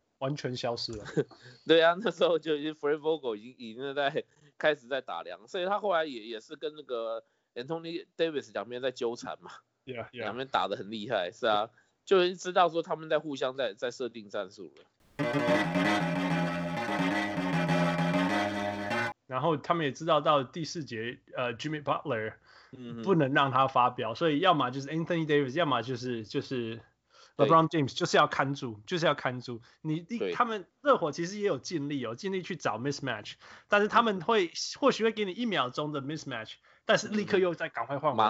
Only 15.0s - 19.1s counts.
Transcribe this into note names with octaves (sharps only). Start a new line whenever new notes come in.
C#3
A#2
C#3
A#2
F2
G2
E2
F2
G2
E2
F2
E2
A2
G2
F2
G2
F2
E2
E2
E2
F2
G2
A2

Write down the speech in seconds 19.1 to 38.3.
然后他们也知道到第四节，呃，Jimmy Butler 不能让他发飙，嗯、所以要么就是 Anthony Davis，要么就是就是。LeBron James 就是要看住，就是要看住你。他们热火其实也有尽力，哦尽力去找 mismatch，但是他们会或许会给你一秒钟的 mismatch，但是立刻又再赶快换回来。